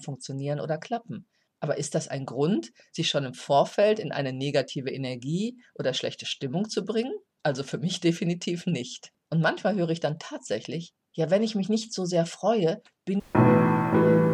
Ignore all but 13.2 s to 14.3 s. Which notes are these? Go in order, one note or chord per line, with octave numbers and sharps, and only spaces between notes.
B1 A2 E3
A2 E3 G3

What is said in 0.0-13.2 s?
funktionieren oder klappen. Aber ist das ein Grund, sich schon im Vorfeld in eine negative Energie oder schlechte Stimmung zu bringen? Also für mich definitiv nicht. Und manchmal höre ich dann tatsächlich, ja, wenn ich mich nicht so sehr freue, bin